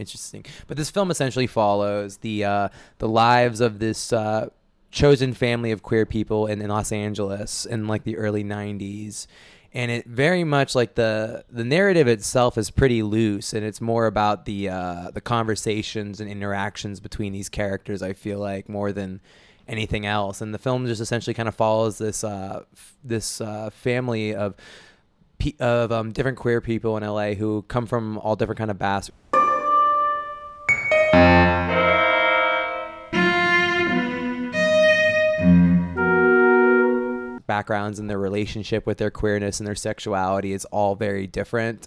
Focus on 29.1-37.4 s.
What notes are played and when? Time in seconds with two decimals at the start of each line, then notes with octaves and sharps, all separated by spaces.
29.33 D5
30.69 C#7
30.91 D#5
31.13 F2
31.69 A#3 D#4 E4 A#4 C5
33.14 F4
33.90 B3
34.54 D#5
35.38 F2
35.97 B3 F#4 A#4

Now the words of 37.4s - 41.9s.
backgrounds, and their relationship with their queerness and their sexuality is all very different.